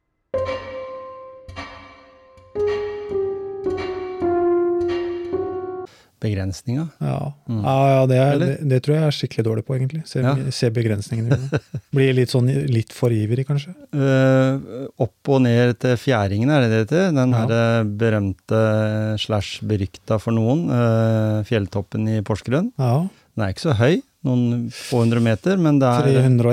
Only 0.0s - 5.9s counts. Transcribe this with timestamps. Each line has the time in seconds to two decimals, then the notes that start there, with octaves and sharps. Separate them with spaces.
0.34 C5
2.55 G#4
3.11 G4
3.66 F#4
4.22 F4
5.33 F#4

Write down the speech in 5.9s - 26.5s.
begrensninga. Ja, Mm. ja, ja det, det, det tror jeg er skikkelig dårlig på, egentlig. Se, Ja. se begrensningene mine. Blir litt sånn litt for ivrig, kanskje. Uh, opp og ned til fjæringen, er det det heter? Den Ja. her eh, berømte slash berykta for noen, uh, fjelltoppen i Porsgrunn. Ja, Den er ikke så høy, noen få hundre meter, men det er 300 og